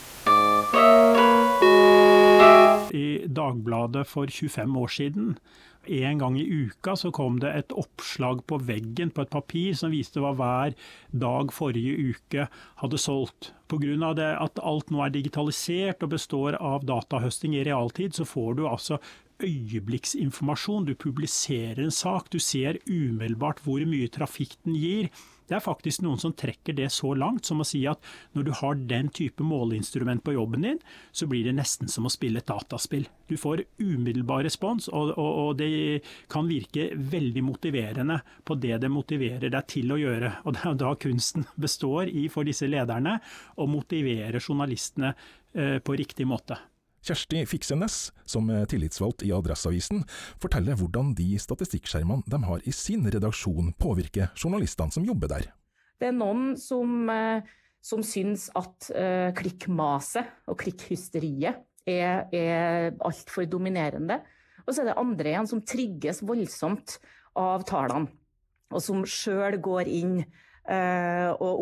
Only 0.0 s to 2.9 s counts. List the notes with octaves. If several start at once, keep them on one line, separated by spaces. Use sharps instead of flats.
G#2 D5
A#3 C#5 D#5 E5
B4 C#5
G#3 F#4
G4 G#4 E5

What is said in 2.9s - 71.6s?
i Dagbladet for 25 år siden. En gang i uka så kom det et oppslag på veggen på et papir som viste hva hver dag forrige uke hadde solgt. Pga. at alt nå er digitalisert og består av datahøsting i realtid, så får du altså øyeblikksinformasjon. Du publiserer en sak, du ser umiddelbart hvor mye trafikk den gir. Det er faktisk noen som trekker det så langt som å si at når du har den type måleinstrument på jobben din, så blir det nesten som å spille et dataspill. Du får umiddelbar respons, og, og, og det kan virke veldig motiverende på det det motiverer deg til å gjøre. Og det er da kunsten består i for disse lederne å motivere journalistene eh, på riktig måte. Kjersti Fiksenes, som er tillitsvalgt i Adresseavisen, forteller hvordan de statistikkskjermene de har i sin redaksjon påvirker journalistene som jobber der. Det er noen som, eh, som syns at uh, klikkmaset og klikkhysteriet er, er altfor dominerende. Og så er det andre igjen som trigges voldsomt av tallene, og som sjøl går inn og